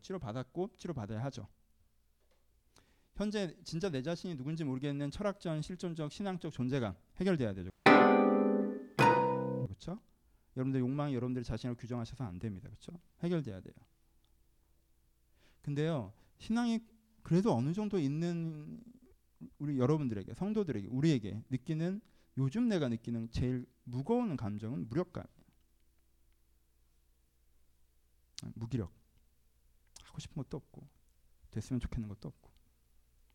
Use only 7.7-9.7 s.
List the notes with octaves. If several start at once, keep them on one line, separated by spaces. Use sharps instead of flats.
G#3 B3 C4 D4 G4
C2 B4 A#5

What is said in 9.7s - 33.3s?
그렇죠? 여러분들 욕망이 여러분들 자신을 규정하셔서 안 됩니다. 그렇죠? 해결돼야 돼요. 근데요. 신앙이 그래도 어느 정도 있는 우리 여러분들에게 성도들에게 우리에게 느끼는 요즘 내가 느끼는 제일 무거운 감정은 무력감이에요. 무기력. 하고 싶은 것도 없고 됐으면 좋겠는 것도 없고